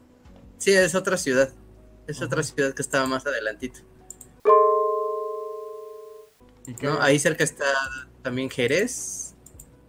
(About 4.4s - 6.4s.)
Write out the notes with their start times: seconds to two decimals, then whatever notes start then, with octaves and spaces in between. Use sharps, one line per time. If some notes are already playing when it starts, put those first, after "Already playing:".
4.45 G#4 A4 D#5 C6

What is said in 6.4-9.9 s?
Ahí cerca está también Jerez.